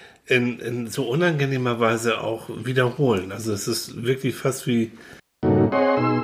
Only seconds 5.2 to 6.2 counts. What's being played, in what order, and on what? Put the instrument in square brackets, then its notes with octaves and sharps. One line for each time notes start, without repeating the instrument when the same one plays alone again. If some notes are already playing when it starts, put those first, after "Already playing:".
[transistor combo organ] G2 A#2 C#3 A3 D#4 F#4
C4 G#4 C#5 D#5 F#5 C6
B2 D#4 G#4 C6 E6